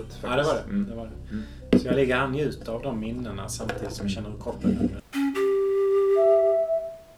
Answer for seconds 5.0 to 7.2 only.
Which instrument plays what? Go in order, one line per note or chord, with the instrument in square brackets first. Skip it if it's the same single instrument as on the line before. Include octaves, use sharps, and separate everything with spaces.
[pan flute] C#4
G4
[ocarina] E5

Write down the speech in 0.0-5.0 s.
Faktiskt. ja, det var det. Mm. det, var det. Mm. Så jag ligger och njuter av de minnena samtidigt som jag känner hur kroppen lugnar